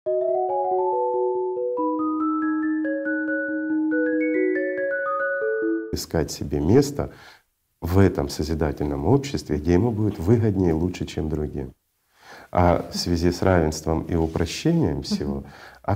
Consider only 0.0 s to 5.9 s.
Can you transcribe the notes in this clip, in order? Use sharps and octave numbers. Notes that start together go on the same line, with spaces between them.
F#4 D#5
E5
F#4
F#5
C#5 G#5
F#5
F#4
A5
B4
F#4
F#4
B4
D#4 B5
D#4 D#6
D#4 E6
D#4 G#6
D#4 A6
C#5 G#6
D#4 F#6
C#5 F#6
D#4
D#4
B4 F#6
G#6
D#4
C#7
F#4 B6
C#5 A6
C#5 G#6
F#6
C#5
D#6
C#5 F#6
A4
E4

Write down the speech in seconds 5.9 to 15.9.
искать себе место в этом созидательном обществе, где ему будет выгоднее и лучше, чем другим. А в связи с равенством и упрощением всего, а